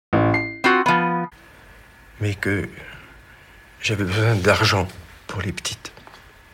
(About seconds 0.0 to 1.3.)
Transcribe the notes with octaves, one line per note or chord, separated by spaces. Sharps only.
A1
C7
C4 F4 F#4
F3 B3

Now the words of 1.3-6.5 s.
Mais que j'avais besoin d'argent pour les petites.